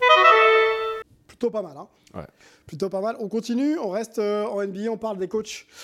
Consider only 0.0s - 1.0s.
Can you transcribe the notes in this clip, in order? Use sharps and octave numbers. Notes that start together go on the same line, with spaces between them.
B4
D#5
F#4
E5
A4